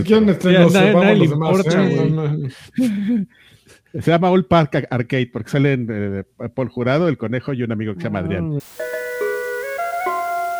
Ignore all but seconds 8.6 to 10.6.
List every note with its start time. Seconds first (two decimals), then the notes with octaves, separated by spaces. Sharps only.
8.79 B4 D#5
8.93 D#5
9.21 G#4
9.63 C#5
9.78 F5
9.92 F5
10.00 F#5
10.06 F#4 F5